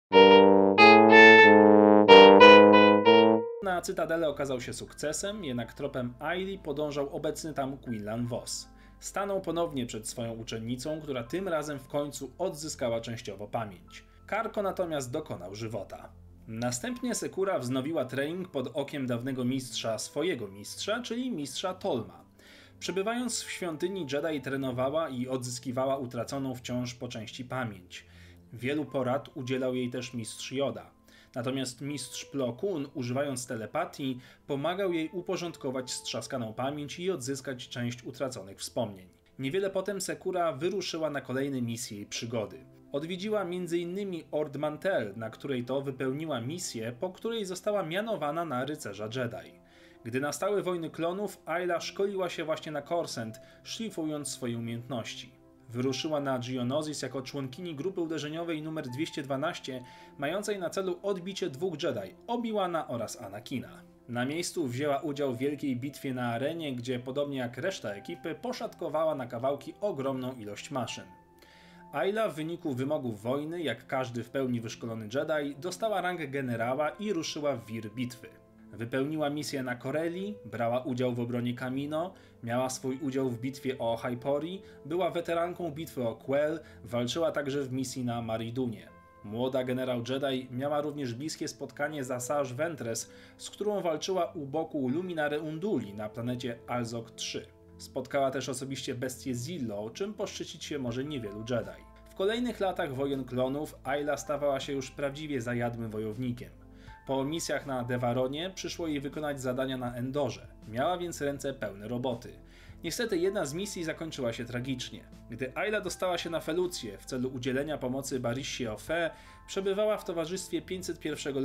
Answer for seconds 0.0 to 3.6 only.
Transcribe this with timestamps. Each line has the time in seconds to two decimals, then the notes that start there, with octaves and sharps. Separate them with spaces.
0.13 G2 A#4
0.78 A2 G#4
1.11 A4
1.43 G#2
2.08 G2 A#4
2.40 G#2 B4
2.73 B4
3.05 A2 A#4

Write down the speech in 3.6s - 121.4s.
na Cytadelę okazał się sukcesem, jednak tropem Aili podążał obecny tam Quinlan Vos. Stanął ponownie przed swoją uczennicą, która tym razem w końcu odzyskała częściowo pamięć. Karko natomiast dokonał żywota. Następnie Sekura wznowiła trening pod okiem dawnego mistrza swojego mistrza, czyli mistrza Tolma. Przebywając w świątyni Jedi trenowała i odzyskiwała utraconą wciąż po części pamięć. Wielu porad udzielał jej też mistrz Yoda. Natomiast mistrz Plo Koon, używając telepatii, pomagał jej uporządkować strzaskaną pamięć i odzyskać część utraconych wspomnień. Niewiele potem Sekura wyruszyła na kolejne misje i przygody. Odwiedziła m.in. Ord Mantel, na której to wypełniła misję, po której została mianowana na rycerza Jedi. Gdy nastały wojny klonów, Ayla szkoliła się właśnie na Korsent, szlifując swoje umiejętności. Wyruszyła na Geonosis jako członkini grupy uderzeniowej nr 212, mającej na celu odbicie dwóch Jedi, Obi-Wana oraz Anakina. Na miejscu wzięła udział w wielkiej bitwie na arenie, gdzie podobnie jak reszta ekipy poszatkowała na kawałki ogromną ilość maszyn. Ayla w wyniku wymogów wojny, jak każdy w pełni wyszkolony Jedi, dostała rangę generała i ruszyła w wir bitwy. Wypełniła misję na Corelli, brała udział w obronie Kamino, miała swój udział w bitwie o Hypori, była weteranką bitwy o Quell, walczyła także w misji na Maridunie. Młoda generał Jedi miała również bliskie spotkanie z Asajj Ventress, z którą walczyła u boku Luminary Unduli na planecie Alzok 3. Spotkała też osobiście bestię Zillo, czym poszczycić się może niewielu Jedi. W kolejnych latach wojen klonów Ayla stawała się już prawdziwie zajadłym wojownikiem. Po misjach na Devaronie przyszło jej wykonać zadania na Endorze. Miała więc ręce pełne roboty. Niestety jedna z misji zakończyła się tragicznie. Gdy Ayla dostała się na Felucję w celu udzielenia pomocy Barissie Ofe, przebywała w towarzystwie 501